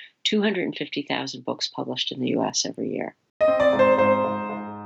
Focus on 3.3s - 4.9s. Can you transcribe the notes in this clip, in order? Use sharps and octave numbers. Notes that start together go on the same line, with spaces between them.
D#5
C4
D5
G#2
C5
G#2 C5
G#2
G#2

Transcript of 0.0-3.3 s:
250,000 books published in the US every year.